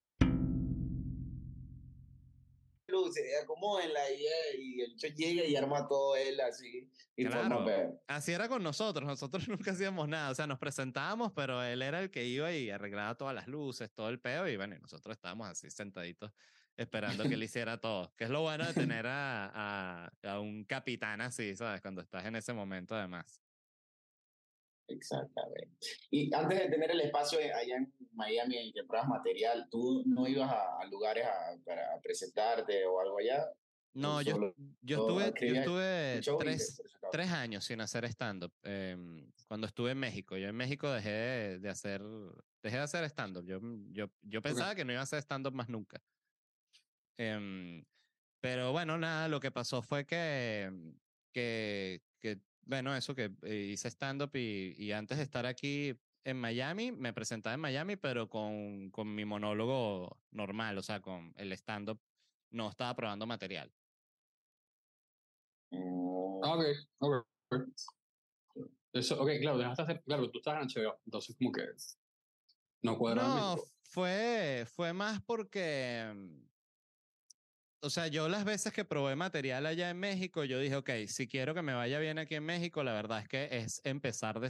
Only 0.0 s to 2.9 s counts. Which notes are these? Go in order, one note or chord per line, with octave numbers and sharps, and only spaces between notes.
F1 B1 E3 C4